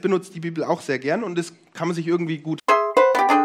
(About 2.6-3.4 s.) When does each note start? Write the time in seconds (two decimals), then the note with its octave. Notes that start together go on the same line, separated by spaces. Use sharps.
2.68 G#4 E5 C6
2.97 B4 C5 F#5
3.15 B3 G4
3.29 D3 D4 G#4 G5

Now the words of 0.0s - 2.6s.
benutzt die Bibel auch sehr gern und das kann man sich irgendwie gut